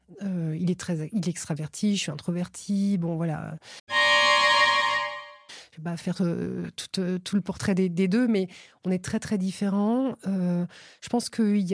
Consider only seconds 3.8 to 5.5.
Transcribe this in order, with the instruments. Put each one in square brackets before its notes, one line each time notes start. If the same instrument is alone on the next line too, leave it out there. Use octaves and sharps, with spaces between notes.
[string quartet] D5 G#5 A#5 C6 C#6